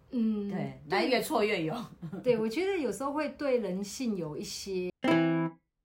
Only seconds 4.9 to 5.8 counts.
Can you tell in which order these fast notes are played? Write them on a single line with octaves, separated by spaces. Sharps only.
C4 E4 E3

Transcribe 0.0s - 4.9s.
嗯，对，来越挫越勇。对，我觉得有时候会对人性有一些